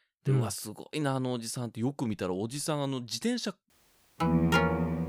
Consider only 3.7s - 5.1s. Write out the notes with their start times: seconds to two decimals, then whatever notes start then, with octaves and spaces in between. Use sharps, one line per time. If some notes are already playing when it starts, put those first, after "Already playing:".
4.20 E2 E3 F3 A#3 B3
4.52 C#4 F4 A#4